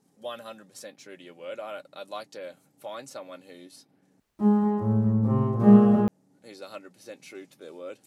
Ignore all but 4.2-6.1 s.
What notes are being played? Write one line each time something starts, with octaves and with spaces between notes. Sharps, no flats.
G#3
A2
C3
A#2 G#3